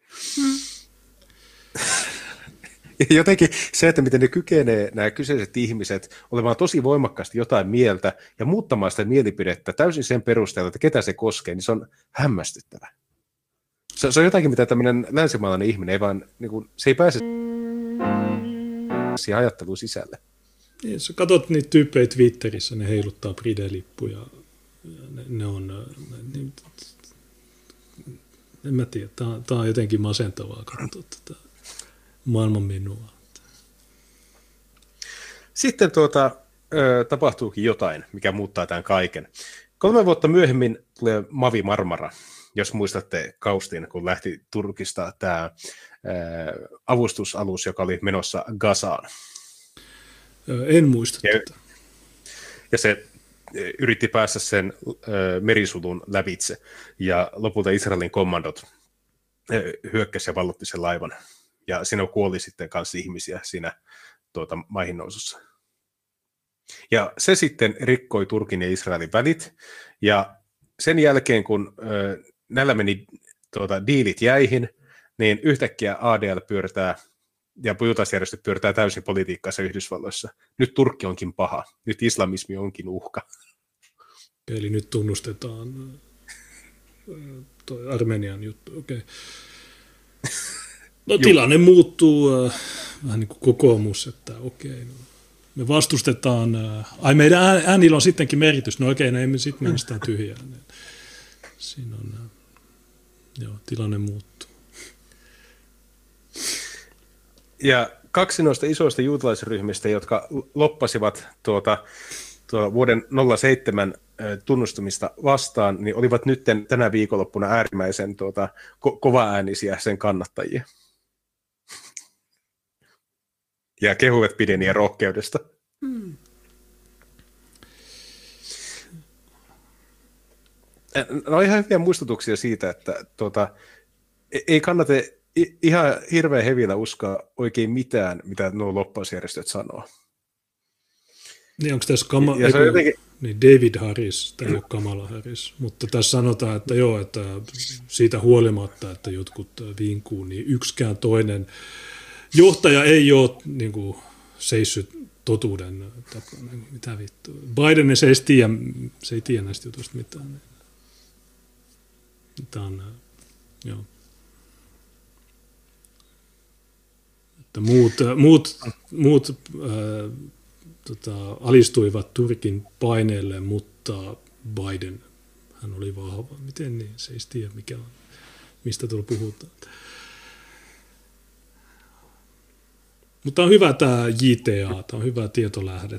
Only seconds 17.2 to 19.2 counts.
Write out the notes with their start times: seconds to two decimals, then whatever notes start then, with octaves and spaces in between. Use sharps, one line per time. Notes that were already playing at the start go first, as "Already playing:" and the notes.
Already playing: A#3
17.99 G#2 F3 G#3 C4 F4
18.90 B2 F#3 A3 B3 D4